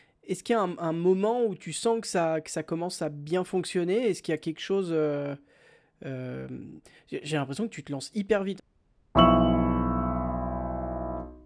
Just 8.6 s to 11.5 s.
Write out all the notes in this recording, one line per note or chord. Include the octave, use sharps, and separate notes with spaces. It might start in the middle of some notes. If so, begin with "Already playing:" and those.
B1 F3 E4 C#6 E6 F#7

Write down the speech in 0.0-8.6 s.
Est-ce qu'il y a un, moment où tu sens que ça, que ça commence à bien fonctionner? Est-ce qu'il y a quelque chose euh, euh, j'ai l'impression que tu te lances hyper vite.